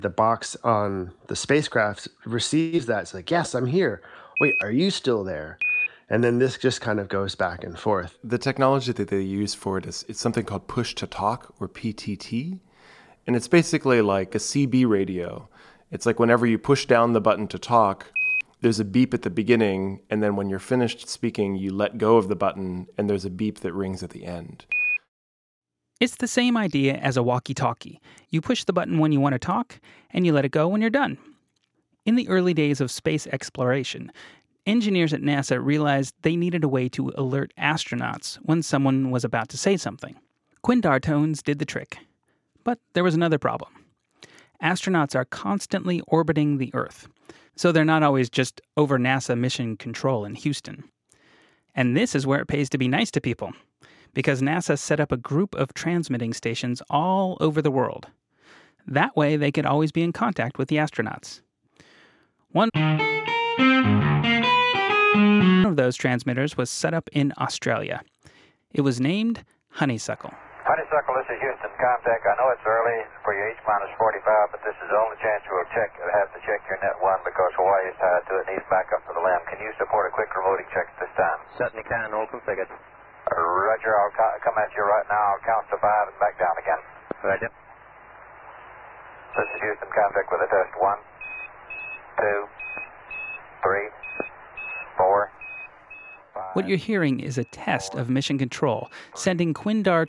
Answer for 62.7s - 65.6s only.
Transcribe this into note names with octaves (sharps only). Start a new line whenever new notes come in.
D#3
A4
A#4
C4
G#2
D2
A#3
B4
G4
G#4
G#3
F#3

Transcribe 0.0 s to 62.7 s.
the box on the spacecraft receives that. It's like, Yes, I'm here. Wait, are you still there? And then this just kind of goes back and forth. The technology that they use for it is it's something called push to talk or PTT. And it's basically like a CB radio. It's like whenever you push down the button to talk, there's a beep at the beginning, and then when you're finished speaking, you let go of the button, and there's a beep that rings at the end. It's the same idea as a walkie talkie. You push the button when you want to talk, and you let it go when you're done. In the early days of space exploration, engineers at NASA realized they needed a way to alert astronauts when someone was about to say something. Quindar tones did the trick. But there was another problem. Astronauts are constantly orbiting the Earth, so they're not always just over NASA mission control in Houston. And this is where it pays to be nice to people, because NASA set up a group of transmitting stations all over the world. That way, they could always be in contact with the astronauts. One